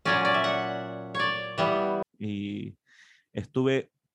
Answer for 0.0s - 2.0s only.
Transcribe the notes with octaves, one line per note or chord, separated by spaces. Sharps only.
A#2 F#3 C#4 D5
D5
E5
F#5
C#5 D5
E3 G3 B3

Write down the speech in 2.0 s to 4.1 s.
Y estuve